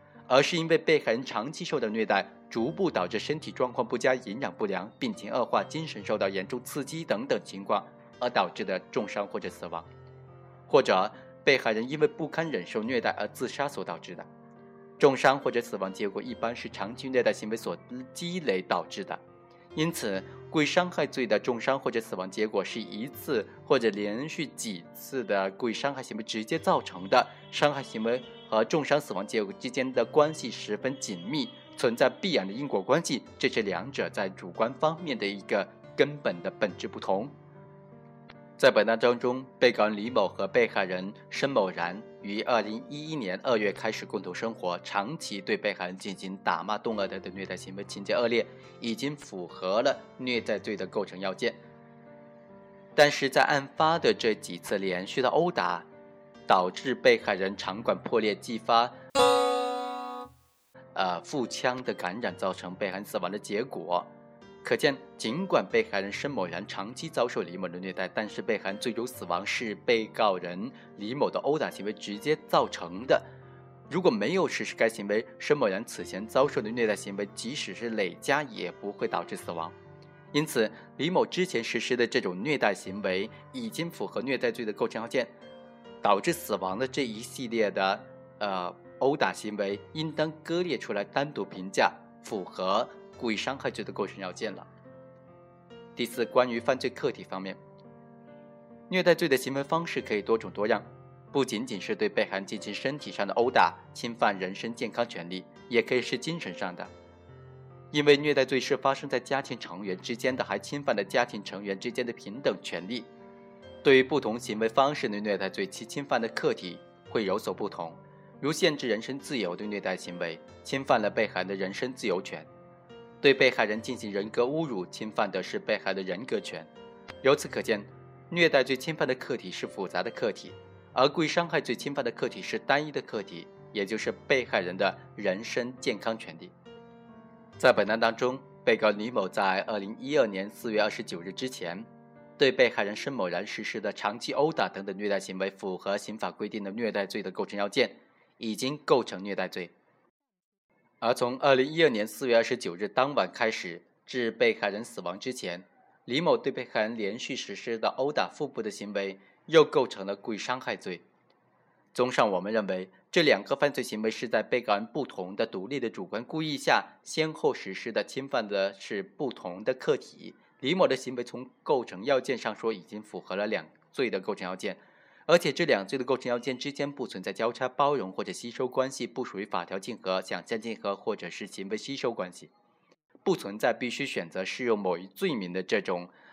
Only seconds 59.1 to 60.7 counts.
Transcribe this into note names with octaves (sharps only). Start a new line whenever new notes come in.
B3 C#4